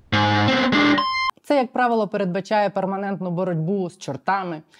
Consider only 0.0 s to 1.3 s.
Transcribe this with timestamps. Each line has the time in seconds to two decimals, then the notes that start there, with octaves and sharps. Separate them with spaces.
0.13 G#2
0.48 B3 C4
0.73 G#3 D4
0.98 C6